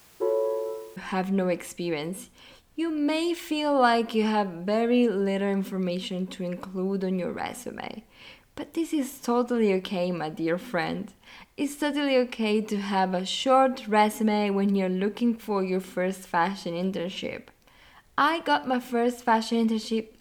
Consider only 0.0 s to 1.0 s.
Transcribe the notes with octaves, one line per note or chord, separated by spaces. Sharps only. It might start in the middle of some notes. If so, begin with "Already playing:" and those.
F4 F#4 A4 C#5 B5